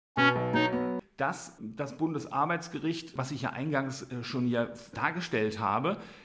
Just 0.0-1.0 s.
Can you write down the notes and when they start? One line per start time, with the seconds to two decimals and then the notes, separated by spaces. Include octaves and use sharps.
0.17 B2 C#4
0.36 B1
0.54 F#3 D#4
0.73 B3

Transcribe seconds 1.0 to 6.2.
dass das Bundesarbeitsgericht, was ich ja eingangs äh, schon hier dargestellt habe,